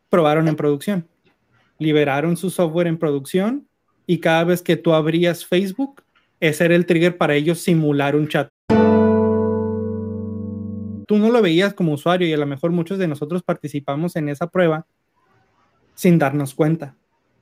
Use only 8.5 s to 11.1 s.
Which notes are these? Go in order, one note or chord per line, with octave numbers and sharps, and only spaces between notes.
G2 A3 D4 B4 A5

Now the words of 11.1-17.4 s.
Tú no lo veías como usuario y a lo mejor muchos de nosotros participamos en esa prueba sin darnos cuenta.